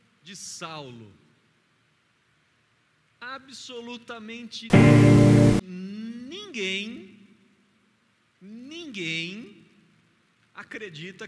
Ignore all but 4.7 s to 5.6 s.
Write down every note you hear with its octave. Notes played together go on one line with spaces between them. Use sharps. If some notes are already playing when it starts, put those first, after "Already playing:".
A#2 D3 G3 A#3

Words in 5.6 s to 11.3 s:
ninguém, ninguém acredita